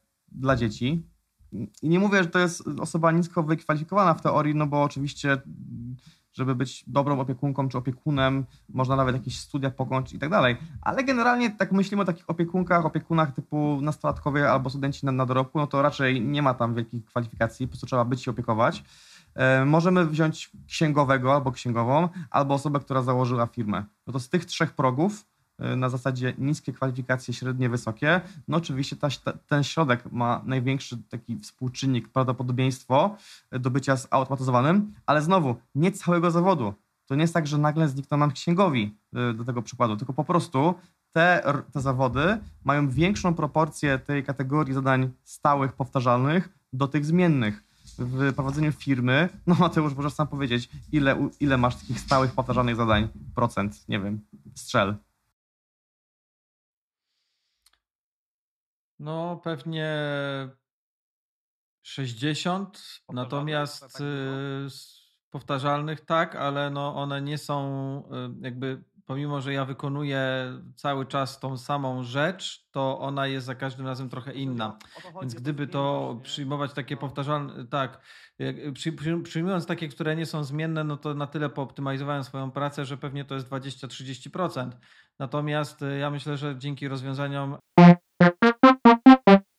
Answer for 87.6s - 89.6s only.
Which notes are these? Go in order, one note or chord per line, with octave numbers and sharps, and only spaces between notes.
F3
F3
A#3
C4
A#3
C4
G3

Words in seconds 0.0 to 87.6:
dla dzieci, i nie mówię, że to jest osoba nisko wykwalifikowana w teorii, no bo oczywiście, żeby być dobrą opiekunką czy opiekunem, można nawet jakieś studia pokończyć i tak dalej. Ale generalnie, tak myślimy o takich opiekunkach, opiekunach typu nastolatkowie albo studenci na, na dorobku, no to raczej nie ma tam wielkich kwalifikacji, po prostu trzeba być i opiekować. E, możemy wziąć księgowego albo księgową, albo osobę, która założyła firmę. No to z tych trzech progów na zasadzie niskie kwalifikacje, średnie, wysokie. No oczywiście ta, ten środek ma największy taki współczynnik, prawdopodobieństwo do bycia zautomatyzowanym, ale znowu nie całego zawodu. To nie jest tak, że nagle znikną nam księgowi do tego przykładu, tylko po prostu te, te zawody mają większą proporcję tej kategorii zadań stałych, powtarzalnych do tych zmiennych. W prowadzeniu firmy, no Mateusz, możesz sam powiedzieć, ile, ile masz takich stałych, powtarzalnych zadań? Procent, nie wiem, strzel. No pewnie 60, natomiast y, powtarzalnych tak, ale no one nie są y, jakby pomimo, że ja wykonuję cały czas tą samą rzecz, to ona jest za każdym razem trochę inna. Więc gdyby to przyjmować takie no. powtarzalne, tak, przyjmując takie, które nie są zmienne, no to na tyle pooptymalizowałem swoją pracę, że pewnie to jest 20-30%. Natomiast y, ja myślę, że dzięki rozwiązaniom